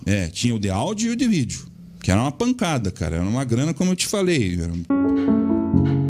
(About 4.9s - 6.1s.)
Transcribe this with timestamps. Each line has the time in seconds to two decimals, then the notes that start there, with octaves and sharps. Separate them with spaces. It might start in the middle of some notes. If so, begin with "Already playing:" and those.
Already playing: C#4
5.04 A4
5.28 A3
5.50 E4
5.73 C#3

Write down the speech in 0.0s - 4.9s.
É, tinha o de áudio e o de vídeo. Que era uma pancada, cara. Era uma grana, como eu te falei, era